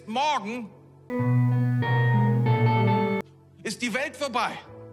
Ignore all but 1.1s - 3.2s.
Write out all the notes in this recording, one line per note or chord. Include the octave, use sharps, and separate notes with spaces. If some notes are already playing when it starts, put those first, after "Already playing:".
Already playing: B3 B4
B2
B3
B2 A#4
G#3
A#2 A4
A4
G3
A4